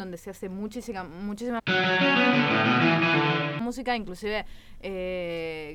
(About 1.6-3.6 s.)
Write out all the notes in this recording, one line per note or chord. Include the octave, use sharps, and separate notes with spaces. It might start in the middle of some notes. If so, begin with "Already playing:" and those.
F#3
F#3
C#4
B3
D3
A2
B2
E3
E3
D3